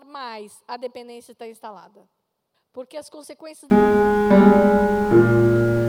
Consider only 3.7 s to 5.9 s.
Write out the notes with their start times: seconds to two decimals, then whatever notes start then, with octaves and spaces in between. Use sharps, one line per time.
3.71 G#3
4.30 G3
4.40 G#3
5.11 A#2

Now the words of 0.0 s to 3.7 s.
mais, a dependência está instalada. Porque as consequências